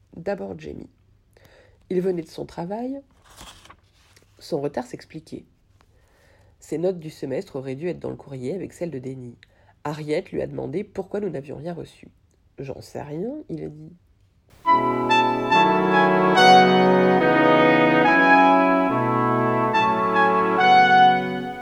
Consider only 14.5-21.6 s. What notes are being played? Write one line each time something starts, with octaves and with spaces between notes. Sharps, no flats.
B2 G#3 C#4 E4 B5
A5
D#3 F#3 A3 C#4 E4 A5
G#5
C#3 F#3 B3 D#4 F#5
C#3 E3 B3 D#4
F#3 C#4 E4 G#5
B2 A3 E4
A2 F#3 A3 C#4 E4 A5
G#5
C#3 F#3 B3 F#5